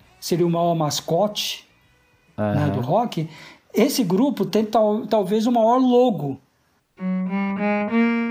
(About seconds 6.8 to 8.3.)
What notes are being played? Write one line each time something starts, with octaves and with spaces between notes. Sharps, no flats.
F#3
G3
G#3
A#3